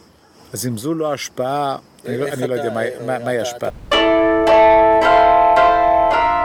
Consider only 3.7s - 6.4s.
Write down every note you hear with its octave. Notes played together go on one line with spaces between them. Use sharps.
E4 A4 D5
E4 A4 D5
E4 A4 C5 F5
E4 A4 C5 F5
D4 F4 A#4 E5